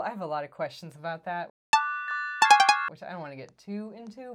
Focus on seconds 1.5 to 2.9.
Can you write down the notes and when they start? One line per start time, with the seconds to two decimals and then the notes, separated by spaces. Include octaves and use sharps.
1.73 A5 D6 F#6 A6
2.08 D6 F#6 A6
2.41 A5 C#6 F6 G#6 C7
2.51 G#5
2.60 G5
2.69 G#5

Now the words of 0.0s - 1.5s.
I have a lot of questions about that,